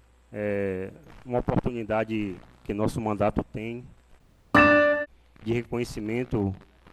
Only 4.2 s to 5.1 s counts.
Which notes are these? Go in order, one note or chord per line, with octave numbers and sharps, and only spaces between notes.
D4 D6 A6 E7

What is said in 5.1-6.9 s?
de reconhecimento